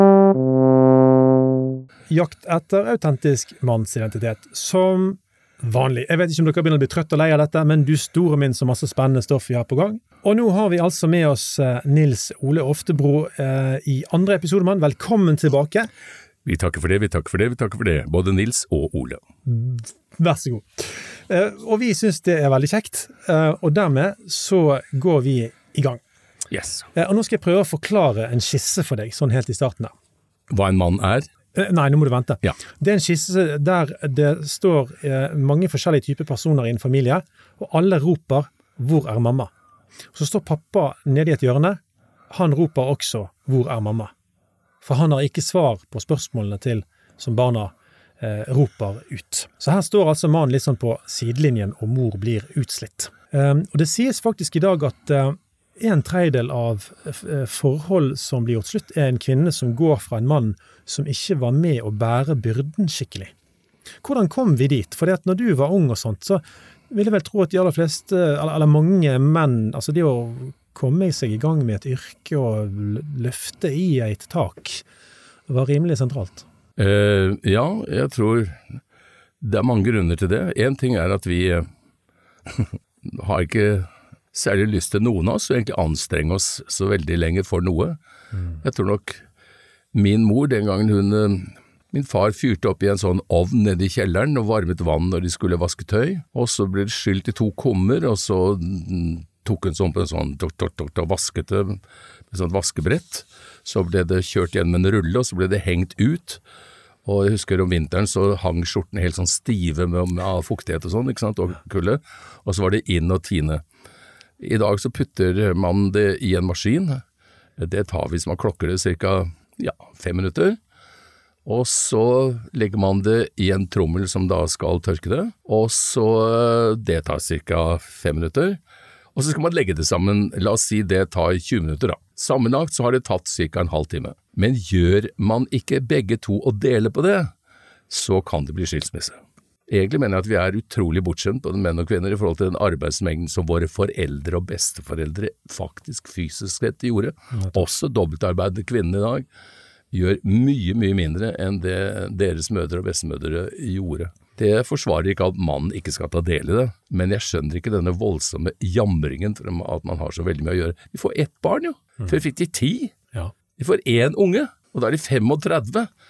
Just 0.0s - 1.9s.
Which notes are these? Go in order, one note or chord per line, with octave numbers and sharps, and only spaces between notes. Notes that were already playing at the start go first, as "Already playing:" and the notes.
Already playing: G3
C3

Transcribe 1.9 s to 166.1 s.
jakt etter autentisk mannsidentitet, som vanlig. Jeg vet ikke om dere begynner å bli trøtt og lei av dette, men du store min så masse spennende stoff vi har på gang. Og nå har vi altså med oss eh, Nils Ole Oftebro eh, i andre episode, mann. Velkommen tilbake. Vi takker for det, vi takker for det, vi takker for det, både Nils og Ole. Vær så god. Eh, og vi syns det er veldig kjekt, eh, og dermed så går vi i gang. Yes. Eh, og nå skal jeg prøve å forklare en skisse for deg, sånn helt i starten der. Hva en mann er? Eh, Nei, nå må du vente. Ja. Det er en skisse der det står eh, mange forskjellige typer personer i en familie, og alle roper 'Hvor er mamma?' Så står pappa nede i et hjørne. Han roper også 'Hvor er mamma?' For han har ikke svar på spørsmålene til som barna eh, roper ut. Så her står altså mannen litt sånn på sidelinjen, og mor blir utslitt. Eh, og det sies faktisk i dag at eh, en tredjedel av eh, forhold som blir gjort slutt, er en kvinne som går fra en mann som ikke var med å bære byrden skikkelig. Hvordan kom vi dit? For når du var ung og sånt, så vil jeg vel tro at de aller fleste, eller mange menn, altså det å komme seg i gang med et yrke og løfte i et tak, var rimelig sentralt. Eh, ja, jeg tror det er mange grunner til det. Én ting er at vi eh, har ikke særlig lyst til noen av oss å egentlig anstrenge oss så veldig lenger for noe. Jeg tror nok min mor den gangen hun eh, Min far fyrte opp i en sånn ovn nede i kjelleren og varmet vann når de skulle vaske tøy, og så ble det skylt i to kummer, og så mm, tok hun sånn på en sånn tok, tok, tok, tok, vasket det med et vaskebrett. Så ble det kjørt gjennom en rulle, og så ble det hengt ut. Og jeg husker om vinteren så hang skjortene helt sånn stive med, med fuktighet og sånn, ikke sant, og kulde. Og så var det inn og tine. I dag så putter man det i en maskin. Det tar hvis man klokker det ca. Ja, fem minutter. Og så legger man det i en trommel som da skal tørke det, og så Det tar ca. fem minutter. Og så skal man legge det sammen, la oss si det tar 20 minutter da. Sammenlagt så har det tatt ca. en halv time. Men gjør man ikke begge to og deler på det, så kan det bli skilsmisse. Egentlig mener jeg at vi er utrolig bortskjemt, både menn og kvinner, i forhold til den arbeidsmengden som våre foreldre og besteforeldre faktisk fysisk sett gjorde. Også dobbeltarbeidende kvinner i dag gjør mye, mye mindre enn det deres mødre og bestemødre gjorde. Det forsvarer ikke at mannen ikke skal ta del i det, men jeg skjønner ikke denne voldsomme jamringen for at man har så veldig mye å gjøre. Vi får ett barn, jo. Før fikk de ti. Ja. De får én unge, og da er de 35.